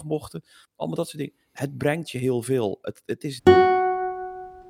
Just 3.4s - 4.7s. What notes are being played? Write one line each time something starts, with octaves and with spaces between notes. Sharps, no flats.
F#4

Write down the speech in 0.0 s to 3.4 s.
mochten. Allemaal dat soort dingen. Het brengt je heel veel. Het, het is